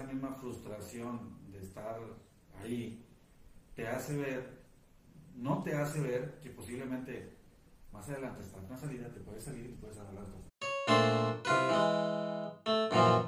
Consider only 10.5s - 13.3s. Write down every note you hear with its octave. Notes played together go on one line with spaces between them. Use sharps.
C#5
A#2 A3 D4 C5
C2 F4 B4
E3 G#3
A3
F#2 A#2 E3 F3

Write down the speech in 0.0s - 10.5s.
misma frustración de estar ahí, te hace ver, no te hace ver que posiblemente más adelante, hasta una salida, te puedes salir y te puedes agarrar otra,